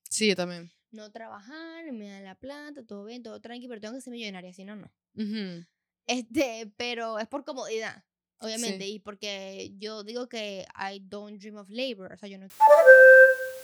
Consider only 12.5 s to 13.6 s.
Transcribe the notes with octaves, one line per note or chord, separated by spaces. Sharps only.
A5
D5
E5
C5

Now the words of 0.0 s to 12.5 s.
Sí, yo también. No trabajar, me da la plata, todo bien, todo tranquilo, pero tengo que ser millonaria, si no, no. Este, pero es por comodidad, obviamente, y porque yo digo que I don't dream of labor, o sea, yo no